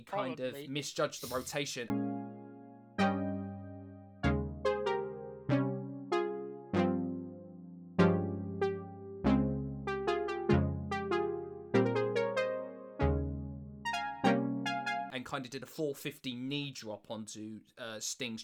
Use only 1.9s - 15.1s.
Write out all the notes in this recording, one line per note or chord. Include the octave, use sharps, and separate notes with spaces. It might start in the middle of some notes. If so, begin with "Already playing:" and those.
Already playing: A#2 G#3 C#4 F5 G#5
G2 G3 C#4 D#5 G5
D#2 C#3 G#3 C#5 F5
G#4 C5
G4 A#4
C3 G3 C#4
F4 G#4
G2 F3 C4
G2 F3 G#3 C#4 G4
G4
C#2 C#3 G#3 C4
G4
F4 G#4
G4
F2 C#3 G#3 F4
G4
F4 G#4
A#2 G3 C4 G4 A#4
A#4
G#4 C5
A#4 C#5
C5 D#5
D#2 C#3 G#3 C#4
A#5
F5 G#5
C3 G3 A#3 C#4 G5 A#5
F5 G#5
F5 G#5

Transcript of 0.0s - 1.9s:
kind Probably. of misjudged the rotation